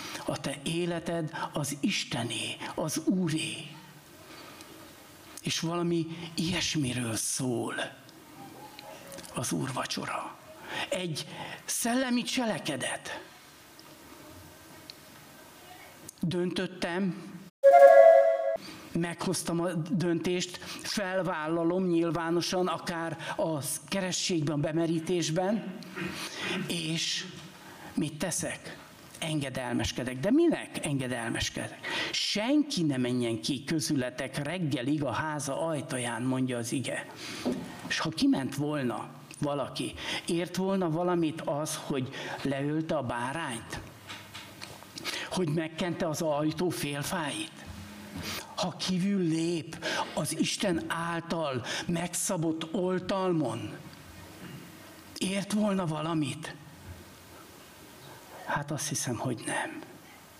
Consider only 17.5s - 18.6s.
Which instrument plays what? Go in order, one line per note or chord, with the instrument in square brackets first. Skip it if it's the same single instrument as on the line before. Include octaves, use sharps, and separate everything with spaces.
[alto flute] C#5
F5
C#5
E5